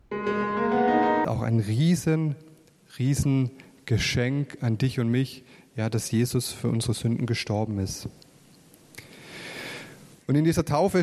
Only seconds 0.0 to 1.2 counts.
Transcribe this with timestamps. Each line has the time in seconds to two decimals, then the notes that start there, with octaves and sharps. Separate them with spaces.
0.11 G#3
0.27 G#3
0.42 G#3
0.57 A#3
0.72 B3
0.88 D#4
1.03 D#4